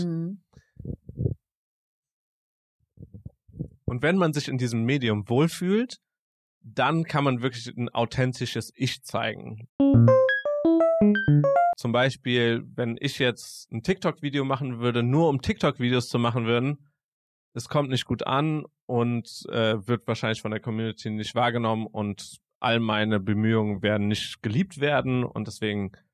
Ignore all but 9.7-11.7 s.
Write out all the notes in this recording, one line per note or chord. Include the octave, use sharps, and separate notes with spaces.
C#4
A#2
C5
G#6
D5
E4
E5
G#3
G6
D3
C#5
F5